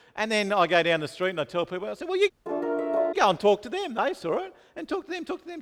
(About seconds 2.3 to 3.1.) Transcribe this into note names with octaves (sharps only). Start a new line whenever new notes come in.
A3 D4 F4 A4
A#4
E5
A3 D4 F4 F5